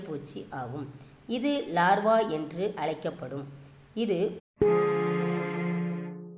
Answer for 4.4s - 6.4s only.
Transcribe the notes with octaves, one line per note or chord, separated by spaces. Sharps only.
D3 F3 G#4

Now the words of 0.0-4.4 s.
பூச்சி ஆகும். இது லார்வா என்று அழைக்கப்படும். இது